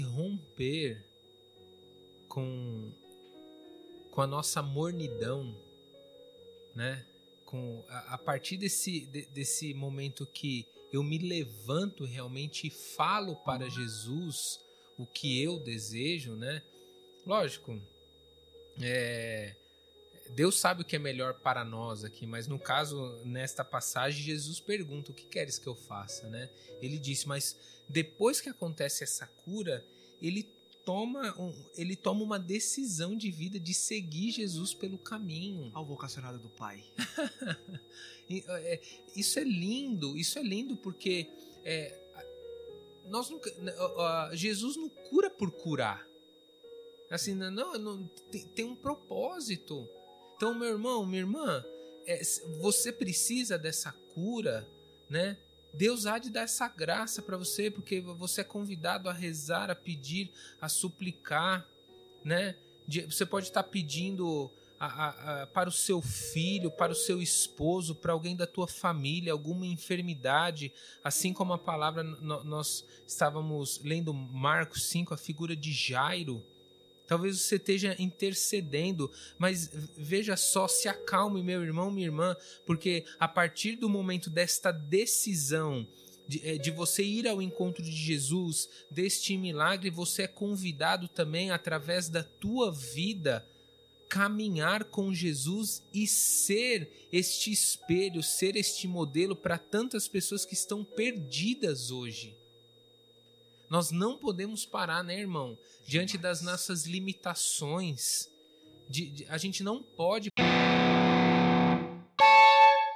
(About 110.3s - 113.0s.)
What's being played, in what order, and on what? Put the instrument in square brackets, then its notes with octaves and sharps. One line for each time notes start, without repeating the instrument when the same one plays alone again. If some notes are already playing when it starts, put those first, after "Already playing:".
[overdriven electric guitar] F3 B3
[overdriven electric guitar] C#5 [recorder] A5